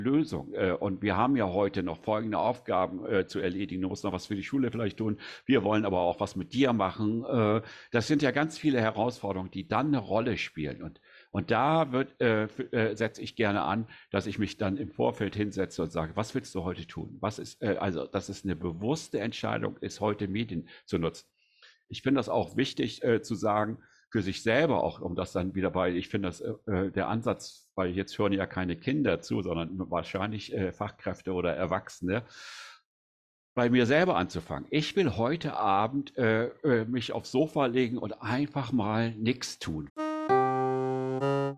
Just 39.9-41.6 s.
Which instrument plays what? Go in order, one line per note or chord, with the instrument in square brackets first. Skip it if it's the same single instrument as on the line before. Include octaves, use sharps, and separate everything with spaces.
[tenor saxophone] D#4
[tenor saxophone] C3 [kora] G4
[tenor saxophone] C#3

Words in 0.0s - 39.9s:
Lösung. Äh, und wir haben ja heute noch folgende Aufgaben äh, zu erledigen. Du musst noch was für die Schule vielleicht tun. Wir wollen aber auch was mit dir machen. Äh, das sind ja ganz viele Herausforderungen, die dann eine Rolle spielen. Und, und da wird, äh, äh, setze ich gerne an, dass ich mich dann im Vorfeld hinsetze und sage, was willst du heute tun? Was ist, äh, also, dass es eine bewusste Entscheidung ist, heute Medien zu nutzen. Ich finde das auch wichtig äh, zu sagen, für sich selber auch, um das dann wieder bei, ich finde das äh, äh, der Ansatz, weil jetzt hören ja keine Kinder zu, sondern wahrscheinlich äh, Fachkräfte oder Erwachsene, bei mir selber anzufangen. Ich will heute Abend äh, äh, mich aufs Sofa legen und einfach mal nichts tun,